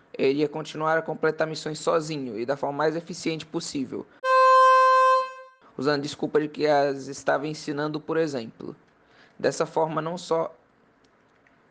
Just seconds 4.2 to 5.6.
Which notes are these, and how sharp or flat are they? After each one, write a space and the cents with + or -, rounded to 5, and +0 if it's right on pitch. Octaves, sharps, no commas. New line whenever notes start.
C5 -10